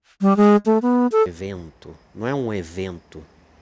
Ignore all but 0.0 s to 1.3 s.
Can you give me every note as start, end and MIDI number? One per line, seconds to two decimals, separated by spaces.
0.21 0.36 55
0.37 0.56 56
0.66 0.78 57
0.82 1.07 59
1.12 1.22 69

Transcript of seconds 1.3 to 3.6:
evento. Não é um evento.